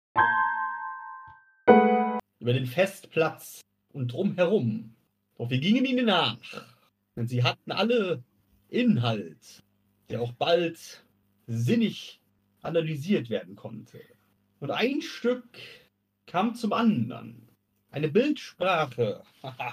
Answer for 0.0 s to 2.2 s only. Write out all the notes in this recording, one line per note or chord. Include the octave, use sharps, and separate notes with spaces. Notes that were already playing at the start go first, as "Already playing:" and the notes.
A5 A#5 C6 G6 G#6
G#3 A3 G#4 B4 F#5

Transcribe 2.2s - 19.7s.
über den Festplatz und drumherum. Doch wir gingen ihnen nach, denn sie hatten alle Inhalt, der auch bald sinnig analysiert werden konnte. Und ein Stück kam zum anderen. Eine Bildsprache.